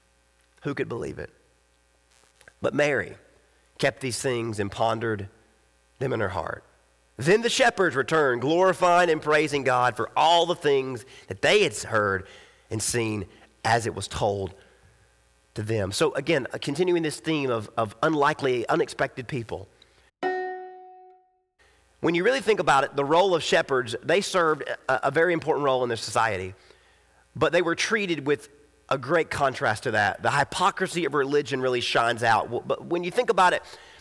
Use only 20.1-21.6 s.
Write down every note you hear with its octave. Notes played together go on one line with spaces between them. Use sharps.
F#4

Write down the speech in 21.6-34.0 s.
When you really think about it, the role of shepherds, they served a, a very important role in their society, but they were treated with a great contrast to that. The hypocrisy of religion really shines out. But when you think about it,